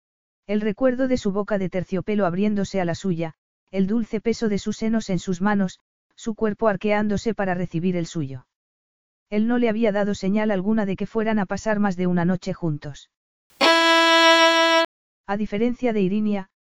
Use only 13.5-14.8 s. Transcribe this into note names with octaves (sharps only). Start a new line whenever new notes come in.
E4